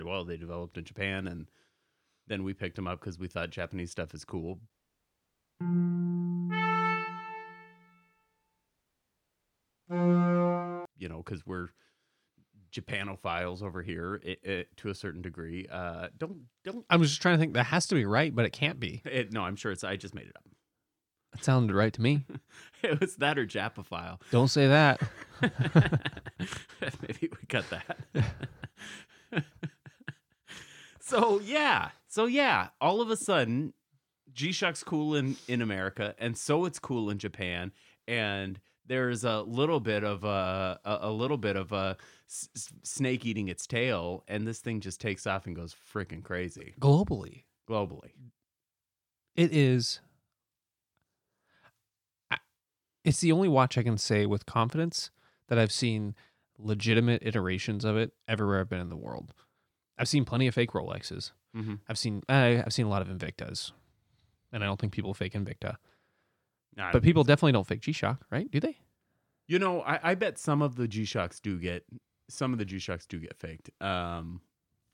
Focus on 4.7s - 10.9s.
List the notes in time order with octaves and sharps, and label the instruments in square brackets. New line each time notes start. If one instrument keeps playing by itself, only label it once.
[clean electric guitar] F3
[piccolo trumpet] A4
[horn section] F3